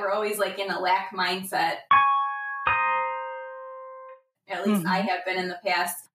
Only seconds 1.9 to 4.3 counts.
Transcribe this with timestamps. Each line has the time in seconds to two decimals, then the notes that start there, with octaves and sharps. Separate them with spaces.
1.91 G#5 C#6
2.67 C5 A#5 D#6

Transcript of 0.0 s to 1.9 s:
We're always like in a lack mindset.